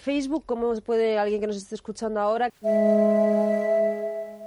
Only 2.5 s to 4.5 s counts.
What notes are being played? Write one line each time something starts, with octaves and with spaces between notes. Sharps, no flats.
G#3 E5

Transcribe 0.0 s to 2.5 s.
Facebook, cómo puede alguien que nos esté escuchando ahora